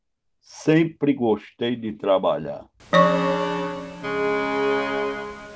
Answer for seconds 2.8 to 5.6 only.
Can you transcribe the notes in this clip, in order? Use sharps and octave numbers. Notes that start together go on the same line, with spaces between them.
C#3 F3 C#4 D4 C#5 C#6
C#3 G#3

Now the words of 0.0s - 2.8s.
sempre gostei de trabalhar.